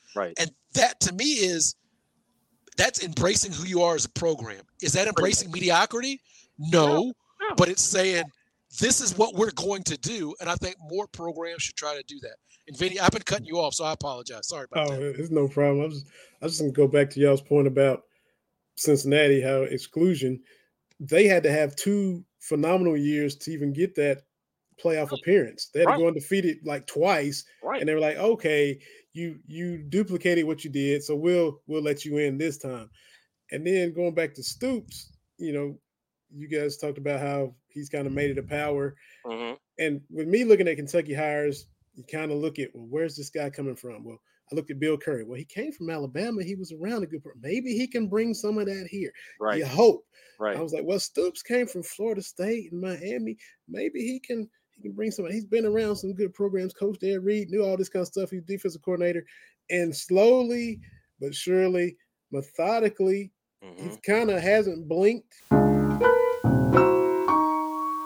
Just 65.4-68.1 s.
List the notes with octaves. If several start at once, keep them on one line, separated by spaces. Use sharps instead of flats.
C#2 G#3 D4
A#4 B4 A5 B5 F#6
D#1 C3
E4 F#4 C5 A#5 E6
D#4 C#6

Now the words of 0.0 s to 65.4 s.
right and that to me is that's embracing who you are as a program. Is that embracing mediocrity? No, no. but it's saying this is what we're going to do, and I think more programs should try to do that. And Vinny, I've been cutting you off, so I apologize. Sorry about oh, that. it's no problem. I was I was just gonna go back to y'all's point about Cincinnati, how exclusion they had to have two phenomenal years to even get that playoff appearance. They had right. to go undefeated like twice, right. and they were like, "Okay, you you duplicated what you did, so we'll we'll let you in this time." And then going back to Stoops, you know, you guys talked about how he's kind of made it a power. Mm-hmm. And with me looking at Kentucky hires, you kind of look at, well, where's this guy coming from? Well, I looked at Bill Curry. Well, he came from Alabama. He was around a good. Maybe he can bring some of that here. Right. You hope. Right. I was like, well, Stoops came from Florida State and Miami. Maybe he can he can bring some. He's been around some good programs. Coach Ed Reed knew all this kind of stuff. He's defensive coordinator, and slowly but surely, methodically, Mm-hmm. He kind of hasn't blinked.